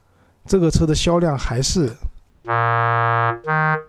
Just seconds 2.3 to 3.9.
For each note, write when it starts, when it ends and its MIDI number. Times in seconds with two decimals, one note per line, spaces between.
2.47 3.29 46
3.46 3.74 51